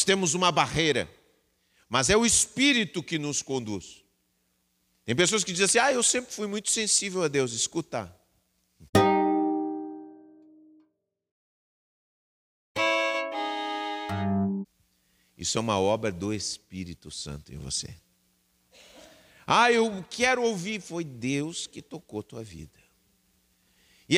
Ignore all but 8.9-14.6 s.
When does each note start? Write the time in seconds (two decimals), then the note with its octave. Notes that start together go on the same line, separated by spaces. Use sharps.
8.95 D#4 G4
12.76 C#4 E4 C#5
13.32 D#4 G#4
14.09 G2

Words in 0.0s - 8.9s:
temos uma barreira, mas é o Espírito que nos conduz. Tem pessoas que dizem assim: ah, eu sempre fui muito sensível a Deus. Escuta,